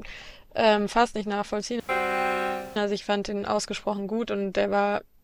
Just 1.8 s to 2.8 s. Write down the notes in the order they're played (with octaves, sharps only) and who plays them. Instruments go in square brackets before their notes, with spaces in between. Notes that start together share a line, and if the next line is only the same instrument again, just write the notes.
[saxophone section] G3 C4 F#4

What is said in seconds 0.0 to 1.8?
ähm, fast nicht nachvollziehen.